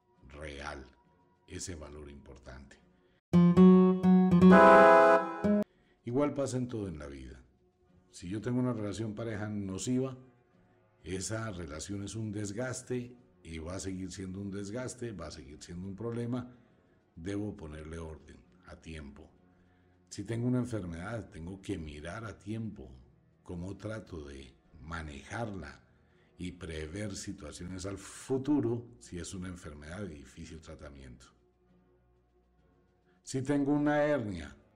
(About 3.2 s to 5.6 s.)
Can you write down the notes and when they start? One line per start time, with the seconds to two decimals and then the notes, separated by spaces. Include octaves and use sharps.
3.33 F3
3.57 F#3
4.03 F#3
4.31 F3
4.41 F#3
4.50 G3 C4 E4 G#4 B4
5.44 G#3